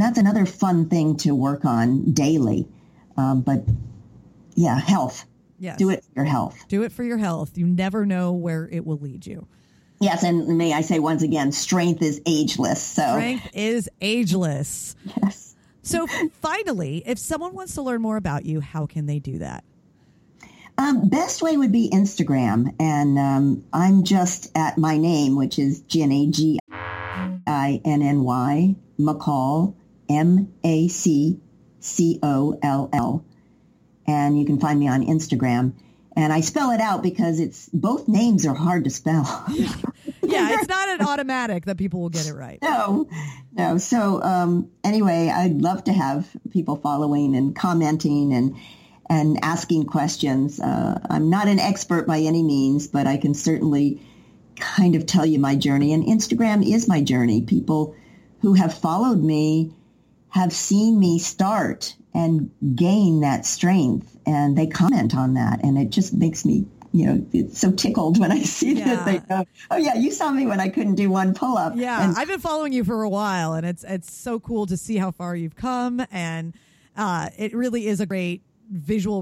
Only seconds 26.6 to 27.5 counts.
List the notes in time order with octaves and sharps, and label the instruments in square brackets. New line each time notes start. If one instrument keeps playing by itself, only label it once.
[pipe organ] F2 G#2
[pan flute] F#3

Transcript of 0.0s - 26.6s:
that's another fun thing to work on daily. Um, but yeah, health. yes Do it for your health. do it for your health you never know where it will lead you Yes, and may I say once again, strength is ageless. So strength is ageless yes. so finally if someone wants to learn more about you how can they do that Um, best way would be Instagram, and um, I'm just at my name, which is Ginny G